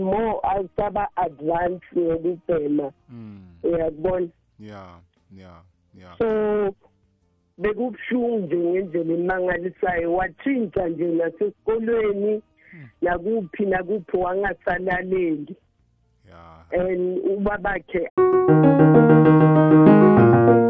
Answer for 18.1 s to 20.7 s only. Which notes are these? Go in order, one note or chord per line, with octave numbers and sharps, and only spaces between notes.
F#4
F#4
D#3
C#4
D#3
A#3
D#3
D#3
D#3
D#4
D#3
G#3
F#4
A#2
A#2
A#3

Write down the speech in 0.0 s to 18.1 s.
more asaba advance ngokubhema mm. Uyakubona? Yeah yeah yeah so bekubuhlungu nje ngendlela emangalisayo. Wathinta nje nasesikolweni nakuphi nakuphi wangasalaleli. yeah and ubabakhe